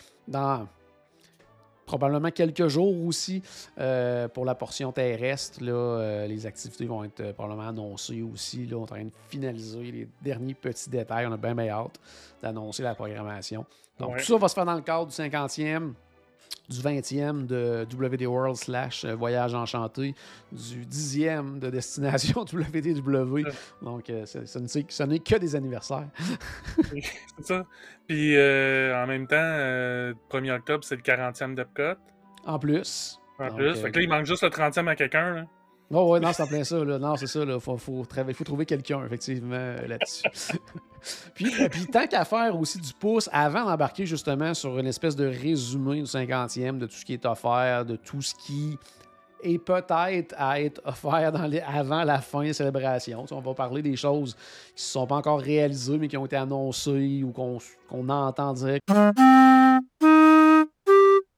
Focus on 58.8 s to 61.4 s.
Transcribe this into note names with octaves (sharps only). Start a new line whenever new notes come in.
G3
G#3
C4
D#4
G4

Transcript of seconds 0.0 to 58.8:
dans probablement quelques jours aussi euh, pour la portion terrestre. Là, euh, les activités vont être euh, probablement annoncées aussi. Là, on est en train de finaliser les derniers petits détails. On a bien, bien hâte d'annoncer la programmation. Donc, Ouais. tout ça va se faire dans le cadre du 50e. Du 20e de WD World slash euh, Voyage Enchanté, du 10e de Destination WDW. Donc, euh, ça, ça n'est que des anniversaires. c'est ça. Puis, euh, en même temps, 1er octobre, c'est le 40e d'Epcot. En plus. En plus. Fait que là, il manque juste le 30e à quelqu'un. Oh, ouais, non, c'est en plein ça. Là. Non, c'est ça. Il faut, trouver quelqu'un, effectivement, là-dessus. puis, euh, puis, tant qu'à faire aussi du pouce, avant d'embarquer justement sur une espèce de résumé du 50e de tout ce qui est offert, de tout ce qui et peut-être à être offert avant la fin des célébrations. on va parler des choses qui ne sont pas encore réalisées, mais qui ont été annoncées ou qu'on entend dire